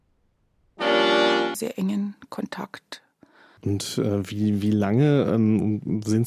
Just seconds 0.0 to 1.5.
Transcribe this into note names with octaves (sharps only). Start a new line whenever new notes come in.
F3 G3 A#3 C#4 D4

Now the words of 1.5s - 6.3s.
sehr engen Kontakt. Und äh, wie, wie lange ähm, sind